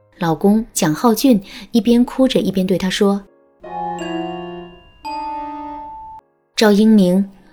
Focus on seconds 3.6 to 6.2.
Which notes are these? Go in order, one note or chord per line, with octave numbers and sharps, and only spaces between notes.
F3 F4 F#4 D#5 G#5
E4 D#5 G#6 F7
D4 D#4 A5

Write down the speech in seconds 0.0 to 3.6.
老公蒋浩俊一边哭着一边对她说